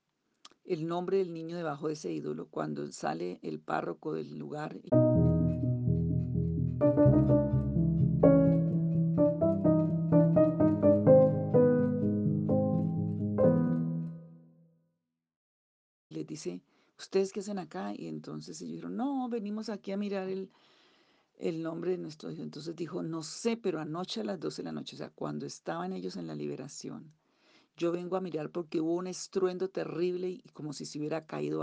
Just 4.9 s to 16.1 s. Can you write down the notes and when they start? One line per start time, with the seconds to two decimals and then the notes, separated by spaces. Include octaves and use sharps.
4.92 B2 D#4 D#5
5.15 E2
5.40 B2
5.63 B2
5.87 E2
6.10 B2
6.34 E2
6.57 B2
6.81 C#3 D4 D5
6.97 D4 D5
7.05 C#2
7.12 D#4 D#5
7.29 C#2 D4 D5
7.53 C#2
7.76 E3
8.00 C#2
8.23 E3 C#4 C#5
8.47 E3
8.71 E3
8.94 E3
9.17 E3 D4 D5
9.41 G2 E4 E5
9.64 E3 D#4 D#5
9.89 E3
10.12 E3 D4 D5
10.36 E3 D#4 D#5
10.60 G#2 D#4 D#5
10.83 G#2 D4 D5
11.06 D#3 C4 C5
11.31 G#2
11.54 D#3 B3 B4
11.77 G#2
12.02 G#2
12.25 D#3
12.49 G#2 C4 C5
12.72 E3
12.96 G#2
13.19 G#2
13.38 C5
13.43 E3 B3 B4
13.66 E3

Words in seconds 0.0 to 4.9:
el nombre del niño debajo de ese ídolo, cuando sale el párroco del lugar y